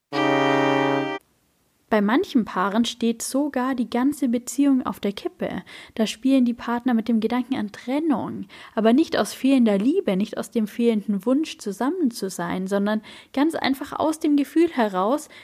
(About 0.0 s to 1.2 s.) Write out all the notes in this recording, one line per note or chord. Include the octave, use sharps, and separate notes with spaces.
C#3 D#4 G4